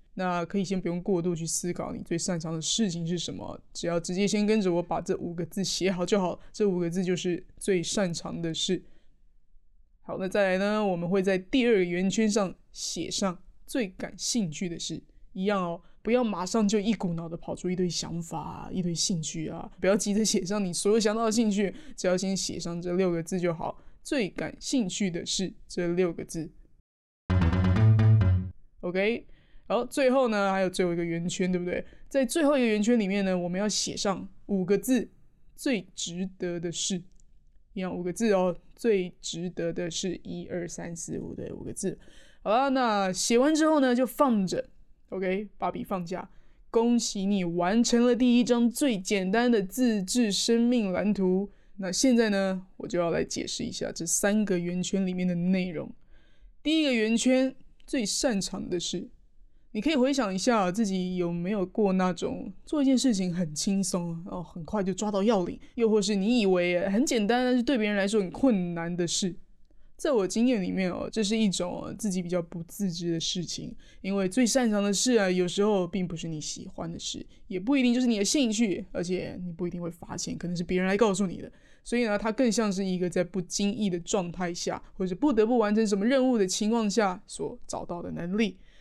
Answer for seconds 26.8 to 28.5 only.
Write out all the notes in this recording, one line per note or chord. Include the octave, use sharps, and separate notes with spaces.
F#2
E2
F#2
F#2
A2
A2
F#2